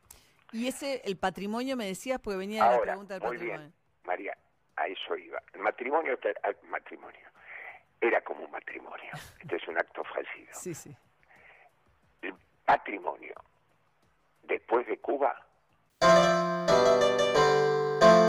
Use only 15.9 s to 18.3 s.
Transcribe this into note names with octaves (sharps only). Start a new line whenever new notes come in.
F3 C4 E4 F5
E5
D5
E5
B2 G3 D4 E5
E5
D5
D5
D3 G3 C4
F3 A3 C4 E4